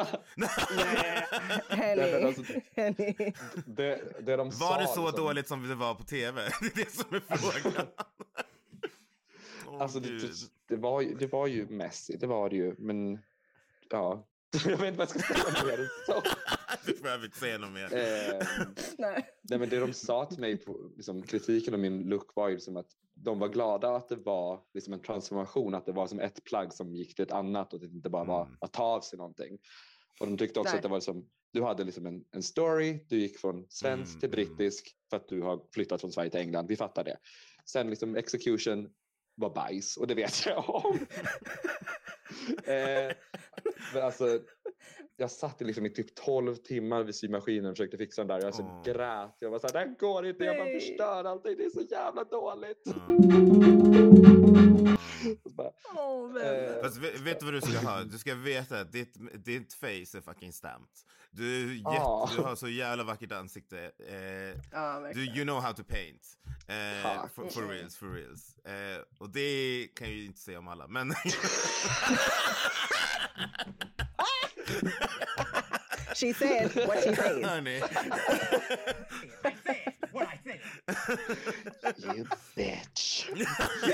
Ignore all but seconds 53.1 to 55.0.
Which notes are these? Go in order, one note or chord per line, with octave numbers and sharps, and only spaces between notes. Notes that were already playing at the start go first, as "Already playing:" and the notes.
Already playing: F4
F#3
F#4
G#3
F4
G#3
A4
F#2
F#2
G#3
G#3
G#3